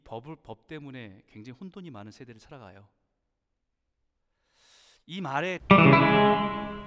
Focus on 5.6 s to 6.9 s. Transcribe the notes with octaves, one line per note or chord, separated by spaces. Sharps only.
G3
E3
C#3
E4
G#3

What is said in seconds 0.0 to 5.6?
법을 법 때문에 굉장히 혼돈이 많은 세대를 살아가요. 이 말의